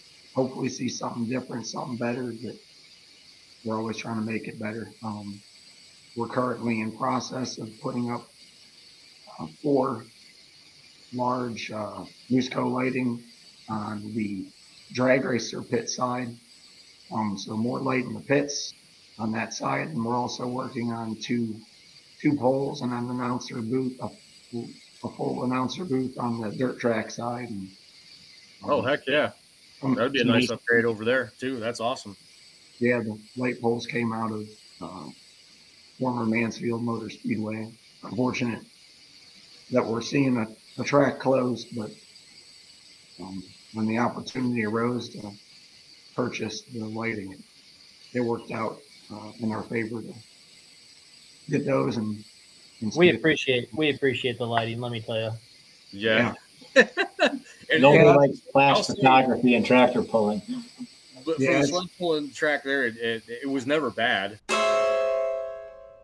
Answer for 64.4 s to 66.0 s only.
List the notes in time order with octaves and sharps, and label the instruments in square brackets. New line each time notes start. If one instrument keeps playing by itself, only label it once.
[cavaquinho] G#4 C5 C#5 E5